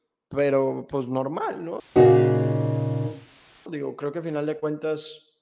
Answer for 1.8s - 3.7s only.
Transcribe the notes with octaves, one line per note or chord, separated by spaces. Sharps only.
A#2 C#3 A#3 D#4 F#4